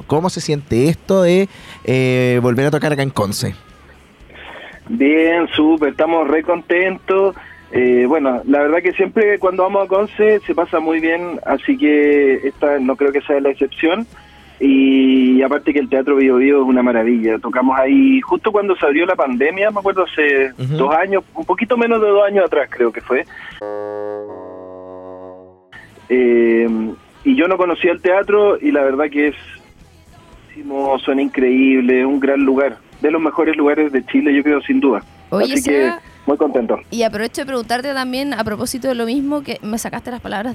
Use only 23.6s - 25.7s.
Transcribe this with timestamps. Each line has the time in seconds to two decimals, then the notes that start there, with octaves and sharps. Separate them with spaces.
23.61 G#2
24.29 F#2